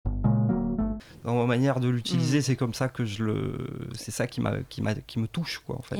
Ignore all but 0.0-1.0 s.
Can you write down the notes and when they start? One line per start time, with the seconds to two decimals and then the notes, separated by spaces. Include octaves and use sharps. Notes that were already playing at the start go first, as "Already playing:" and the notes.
0.05 G1
0.24 A#2 C#3 G#3
0.49 D1 D2 F#3 A#3
0.78 G1 A3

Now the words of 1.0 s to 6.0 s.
dans ma manière de l'utiliser, Mm. c'est comme ça que je le, c'est ça qui m'a, qui m'a, qui me touche, quoi, en fait.